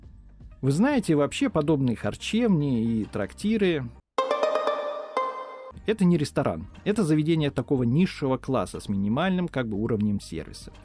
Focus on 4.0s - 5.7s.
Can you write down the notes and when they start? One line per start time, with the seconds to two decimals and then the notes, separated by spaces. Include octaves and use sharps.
4.18 C5
4.31 D5
4.43 D#5
4.55 D#5
4.67 D5
5.17 C5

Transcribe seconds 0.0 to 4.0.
Вы знаете, вообще подобные харчевни и трактиры–